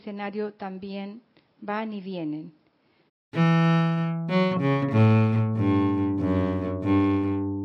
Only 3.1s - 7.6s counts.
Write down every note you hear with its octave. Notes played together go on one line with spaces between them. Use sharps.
E3
F#3
C#3
A2
G2
F#2
G2